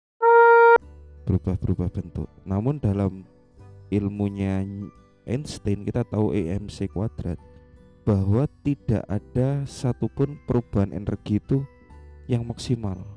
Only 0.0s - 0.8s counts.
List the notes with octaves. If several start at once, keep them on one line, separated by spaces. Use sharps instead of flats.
A#4